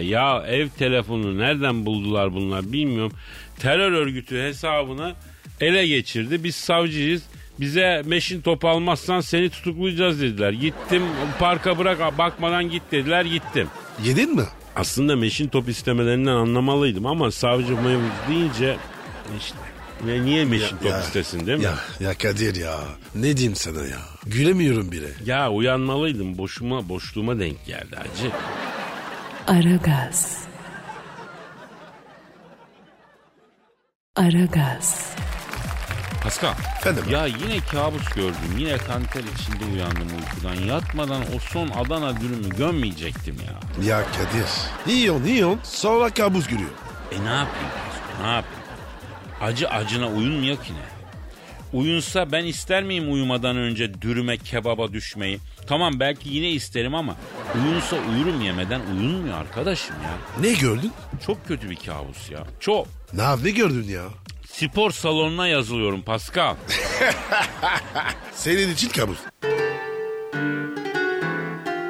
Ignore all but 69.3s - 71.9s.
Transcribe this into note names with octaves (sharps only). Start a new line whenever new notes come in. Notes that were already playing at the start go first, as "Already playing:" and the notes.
F#2 C#3 A4
A#4
G4 A4
D3 G3 A#3
G#4
G4
F#4 G#4
G2 E3 A3 C4
F4 G4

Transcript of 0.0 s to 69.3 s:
Ya ev telefonu nereden buldular bunlar bilmiyorum. Terör örgütü hesabını ele geçirdi. Biz savcıyız. Bize meşin top almazsan seni tutuklayacağız dediler. Gittim parka bırak bakmadan git dediler gittim. Yedin mi? Aslında meşin top istemelerinden anlamalıydım ama savcı mevzu deyince işte Ne niye meşin top istesin değil mi? Ya, ya Kadir ya. Ne diyeyim sana ya? Gülemiyorum bile. Ya uyanmalıydım. Boşuma, boşluğuma denk geldi hacı. Aragaz. Aragaz. Pascal. Efendim? Ya yine kabus gördüm. Yine kanter içinde uyandım uykudan. Yatmadan o son Adana dürümü gömmeyecektim ya. Ya Kadir. Yiyorsun yiyorsun sonra kabus görüyor. E ne yapayım? Pascal, Ne yapayım? Acı acına uyunmuyor ki ne? Uyunsa ben ister miyim uyumadan önce dürüme kebaba düşmeyi? Tamam belki yine isterim ama uyunsa uyurum yemeden uyunmuyor arkadaşım ya. Ne gördün? Çok kötü bir kabus ya. Çok. Ne, ne gördün ya? Spor salonuna yazılıyorum Pascal. Senin için kabus.